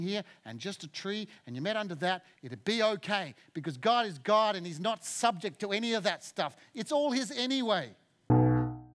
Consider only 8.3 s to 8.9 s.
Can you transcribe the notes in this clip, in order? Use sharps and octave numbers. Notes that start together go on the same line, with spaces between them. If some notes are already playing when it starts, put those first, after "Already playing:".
Already playing: B1 B2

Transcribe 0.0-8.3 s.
here and just a tree and you met under that, it'd be okay because God is God and He's not subject to any of that stuff. It's all His anyway.